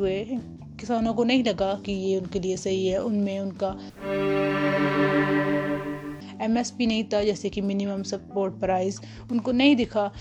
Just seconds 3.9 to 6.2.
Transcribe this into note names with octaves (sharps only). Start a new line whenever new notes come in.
D3 G3